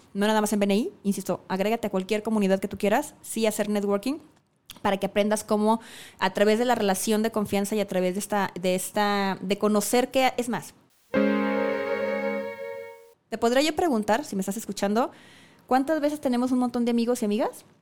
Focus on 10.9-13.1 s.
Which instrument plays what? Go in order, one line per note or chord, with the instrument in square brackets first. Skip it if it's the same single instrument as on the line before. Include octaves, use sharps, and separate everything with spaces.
[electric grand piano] G#3 C#4 C5 [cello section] A#4 C#5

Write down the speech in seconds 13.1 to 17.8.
Te podría yo preguntar, si me estás escuchando, ¿cuántas veces tenemos un montón de amigos y amigas